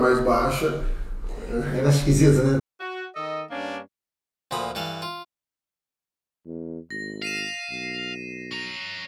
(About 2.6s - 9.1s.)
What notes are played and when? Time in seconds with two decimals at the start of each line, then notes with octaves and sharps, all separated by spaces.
2.80 F#4
3.15 D#3 A4 D#5
3.51 G2 A#3 C#4 D4
4.51 D2 A#2 F3 B5 D#6
4.75 G2 E3 A4 F5
5.02 F4
6.46 E2
6.90 G#1 A#6
7.22 F5 C7 D#7 E7
7.71 B1
8.51 C#4 A#5 A#6